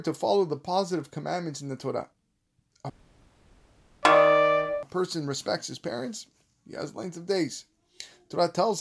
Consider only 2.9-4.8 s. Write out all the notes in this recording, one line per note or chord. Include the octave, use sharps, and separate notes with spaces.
D#3 D5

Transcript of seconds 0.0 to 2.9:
to follow the positive commandments in the Torah. A